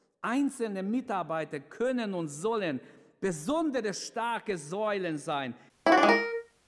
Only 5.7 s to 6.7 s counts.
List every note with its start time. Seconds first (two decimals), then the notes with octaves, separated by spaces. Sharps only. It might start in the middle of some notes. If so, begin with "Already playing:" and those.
5.86 E4
5.92 F#4
5.98 D4
6.03 G#3
6.09 A#4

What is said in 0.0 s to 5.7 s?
Einzelne Mitarbeiter können und sollen besondere starke Säulen sein